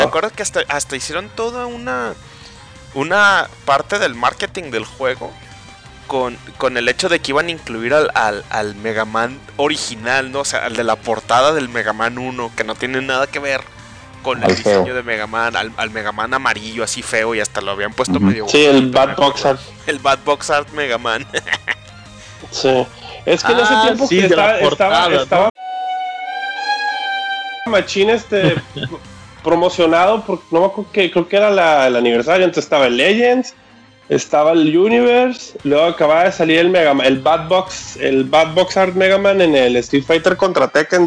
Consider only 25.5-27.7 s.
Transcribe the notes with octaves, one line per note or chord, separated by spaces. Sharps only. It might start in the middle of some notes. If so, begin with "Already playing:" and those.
F#5
G5
G#5
G5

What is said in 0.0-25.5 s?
acuerdo que hasta, hasta hicieron toda una, una parte del marketing del juego con, el hecho de que iban a incluir al, al, Mega Man original, ¿no? O sea, al de la portada del Mega Man 1, que no tiene nada que ver con el diseño de Mega Man, al, al, Mega Man amarillo así feo y hasta lo habían puesto medio... Sí, el Bad Box Art. El Bad Box Art Mega Man. sí. Es que en ese ah, tiempo que estaba, estaba,